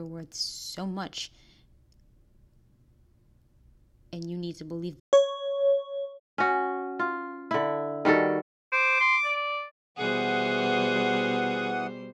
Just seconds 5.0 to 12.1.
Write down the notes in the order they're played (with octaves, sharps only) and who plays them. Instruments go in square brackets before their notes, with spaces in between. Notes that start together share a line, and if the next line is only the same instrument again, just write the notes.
[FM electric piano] C#5
[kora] C#4 F#4
F4
D3 E4
D#3 G3 F#4 A4
[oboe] C5 [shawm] D6
[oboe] C6
D5
[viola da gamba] B2 G3 C5 [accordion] E3 F#5 D#6 [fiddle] G#4